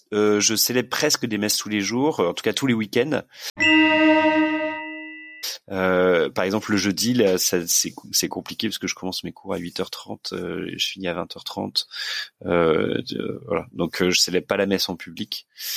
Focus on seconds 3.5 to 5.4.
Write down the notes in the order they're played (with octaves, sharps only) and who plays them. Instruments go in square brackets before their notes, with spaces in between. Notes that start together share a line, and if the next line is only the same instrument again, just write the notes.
[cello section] D#4 [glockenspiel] B6 E7 F7